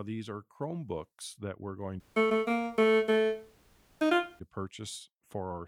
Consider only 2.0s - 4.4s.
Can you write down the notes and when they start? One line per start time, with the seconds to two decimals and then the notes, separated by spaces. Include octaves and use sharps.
2.16 A3
2.31 A3
2.47 A#3
2.78 A3
3.08 A3
4.01 D#4
4.11 F4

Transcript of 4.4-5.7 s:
to purchase for our